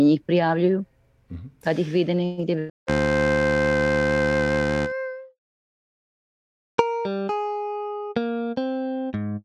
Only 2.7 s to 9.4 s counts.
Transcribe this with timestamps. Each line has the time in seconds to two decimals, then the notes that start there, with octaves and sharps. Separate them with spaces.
2.88 D2 C5
6.79 A#4
7.05 G3
7.29 G#4
8.16 A#3
8.57 C4
9.14 G#2